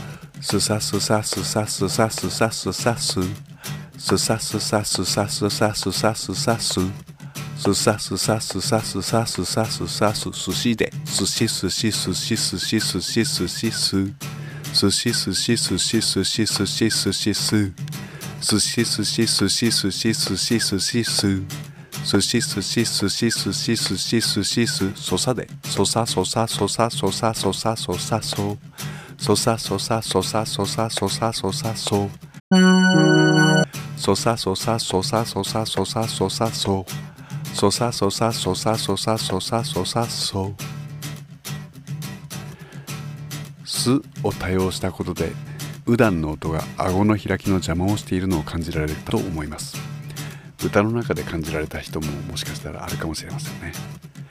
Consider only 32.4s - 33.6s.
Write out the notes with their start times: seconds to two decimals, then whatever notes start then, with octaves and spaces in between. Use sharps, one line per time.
32.51 F#3 F#6
32.72 F#3
32.93 D#3
33.15 D#3
33.36 D#3 F#6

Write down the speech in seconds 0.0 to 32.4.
すさすさすさすさすさすさすすさすさすさすさすさすさすすさすさすさすさすさすさすすしですしすしすしすしすしすしすすしすしすしすしすしすしすすしすしすしすしすしすしすすしすしすしすしすしすしすそさでそさそさそさそさそさそさそそさそさそさそさそさそさそ